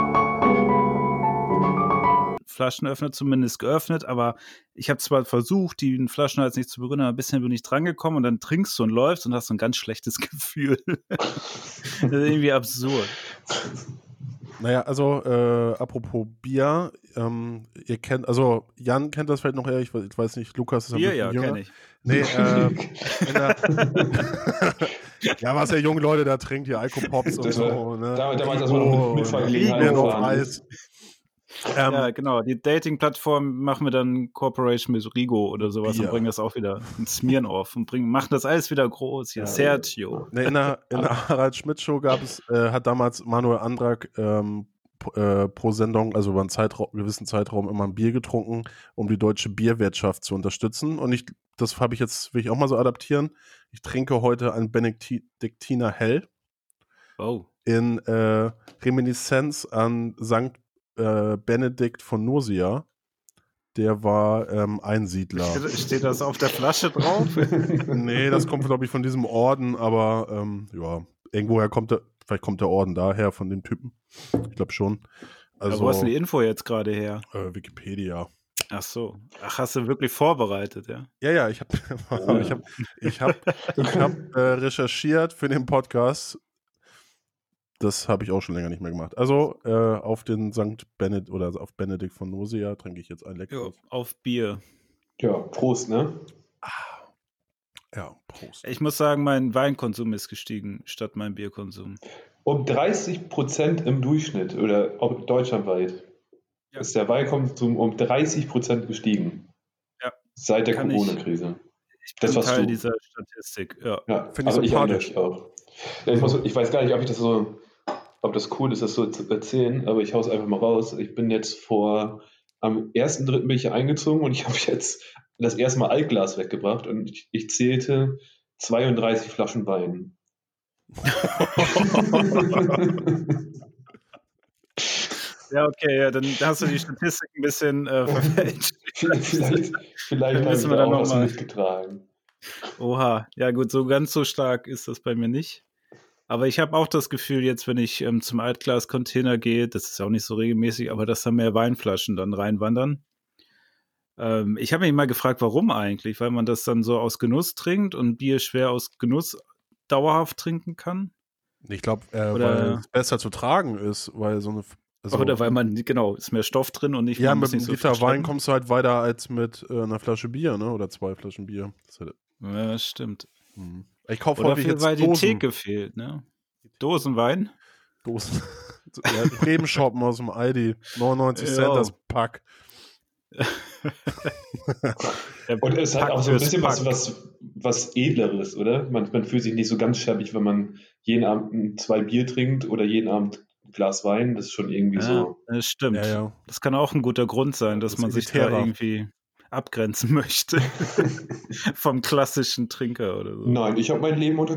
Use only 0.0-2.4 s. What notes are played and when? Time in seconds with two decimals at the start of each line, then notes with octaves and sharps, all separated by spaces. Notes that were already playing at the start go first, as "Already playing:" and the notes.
Already playing: D2 D3 A3 C#6
0.15 C#6
0.42 C#2 C#3 G3 B3 C#6
0.69 B5
0.95 B5
1.23 A5
1.50 F#2 D3 G3 B5
1.64 C#6
1.77 D6
1.90 C#6
2.04 B5